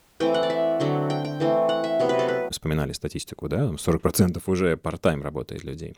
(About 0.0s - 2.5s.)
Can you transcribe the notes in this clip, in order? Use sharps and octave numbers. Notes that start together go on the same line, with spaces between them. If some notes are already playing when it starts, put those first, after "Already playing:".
E3 A3 C4 G5
F#5
D5
E5
D3 F#3 C4
G5
G5
E3 A3 C4
F#5
E5
C3 F#3 B3
B4
A4
B4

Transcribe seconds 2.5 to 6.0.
вспоминали статистику, да, 40% уже part-time работает людей.